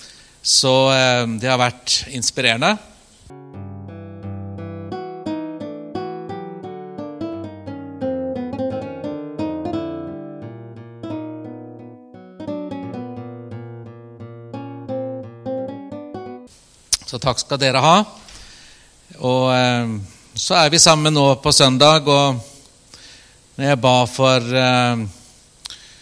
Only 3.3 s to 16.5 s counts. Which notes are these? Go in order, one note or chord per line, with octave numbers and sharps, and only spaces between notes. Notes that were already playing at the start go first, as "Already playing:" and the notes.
Already playing: C#3 F#4
G2
E3
G2
E3
E3 F#4
E3 D#4
A3 D4
E3 F#4
F#3 G4
D3 F#4
A#3 D4
E4
G2
D#4
D#3 C#4
F2 C4
F2 B3
C#4
C4
D#3 C4
C#4
D3 D4
F2 D#4
F4
D3 E4
G3
A#2
A#2
E4
A#2 D#4
B3
B3
F#3
D#4
F#3 D4
C#4
A#2
B3
A#2
A#2
A#2
A#2
A#2 C#4
A#2 C4
A#2
C4
G3
C#4
B3 D4
F#4
B3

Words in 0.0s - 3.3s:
Så eh, det har vært inspirerende.